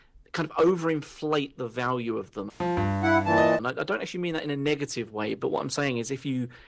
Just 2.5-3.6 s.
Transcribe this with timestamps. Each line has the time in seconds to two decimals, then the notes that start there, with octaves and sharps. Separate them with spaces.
2.60 F3
2.77 G2
3.03 E4 F#5
3.26 A#2 E3 A5
3.38 D#5